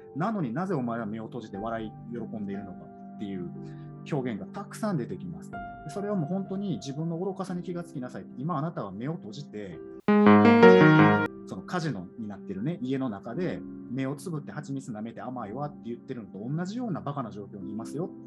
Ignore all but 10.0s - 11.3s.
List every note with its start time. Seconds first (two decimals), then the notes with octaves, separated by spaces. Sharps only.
10.08 G#3
10.26 G#2
10.45 A#3
10.62 F#3 A#4
10.81 D#3
10.99 G#2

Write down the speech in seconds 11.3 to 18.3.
そのカジノになってるね、家の中で目をつぶって蜂蜜舐めて甘いわって言ってるのと同じようなバカな状況にいますよ